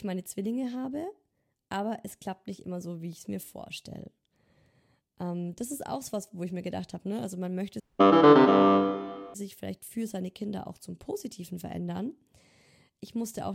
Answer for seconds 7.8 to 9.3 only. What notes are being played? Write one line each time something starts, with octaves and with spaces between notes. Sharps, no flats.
G2
E3
D3
C3
G2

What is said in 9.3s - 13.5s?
sich vielleicht für seine Kinder auch zum Positiven verändern. Ich musste auch